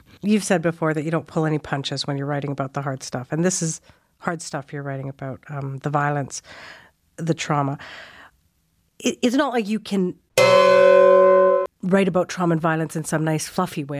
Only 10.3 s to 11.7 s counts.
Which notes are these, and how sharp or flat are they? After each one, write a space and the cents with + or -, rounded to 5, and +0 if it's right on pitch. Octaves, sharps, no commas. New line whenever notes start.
F#3 +20 C5 -20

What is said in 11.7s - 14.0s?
write about trauma and violence in some nice fluffy way.